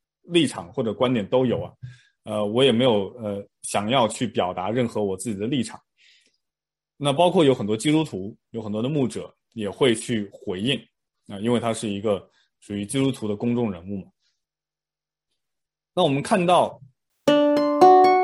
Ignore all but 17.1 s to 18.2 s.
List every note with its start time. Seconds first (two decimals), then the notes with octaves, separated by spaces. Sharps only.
17.28 D4
17.57 C6
17.81 F#4
18.04 C#6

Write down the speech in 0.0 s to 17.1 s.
立场或者观点都有啊。呃，我也没有呃想要去表达任何我自己的立场。那包括有很多基督徒，有很多的牧者也会去回应啊，因为他是一个属于基督徒的公众人物嘛。那我们看到